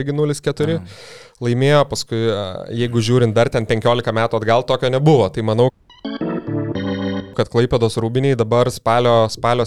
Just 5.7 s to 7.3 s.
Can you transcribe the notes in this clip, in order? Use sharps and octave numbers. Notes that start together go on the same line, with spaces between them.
B5
A3 C#4 C#6 G6
E3 F#3 A#3 D#4 E4 A4
A2 D3 D4 E4
G2 G3 C#4 B4 C6 A#6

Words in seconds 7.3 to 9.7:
kad Klaipėdos rūbiniai dabar spalio, spalio